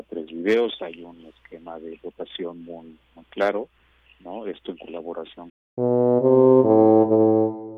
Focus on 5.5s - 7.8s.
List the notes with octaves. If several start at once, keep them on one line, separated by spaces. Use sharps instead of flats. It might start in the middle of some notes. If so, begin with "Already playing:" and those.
B2
C3
A2
A2